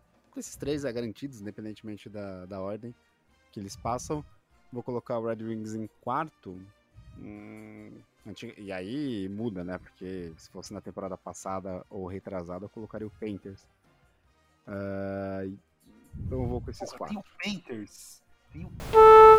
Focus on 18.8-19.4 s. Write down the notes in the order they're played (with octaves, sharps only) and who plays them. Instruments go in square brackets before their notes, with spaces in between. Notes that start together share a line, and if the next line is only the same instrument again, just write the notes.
[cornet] A4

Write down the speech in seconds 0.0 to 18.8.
esses três é garantidos, independentemente da, da ordem que eles passam. Vou colocar o Red Wings em quarto. Hum, e aí muda, né? Porque se fosse na temporada passada ou retrasada, eu colocaria o Painters. Uh, então eu vou com esses quatro. Tem o Painters. Tem o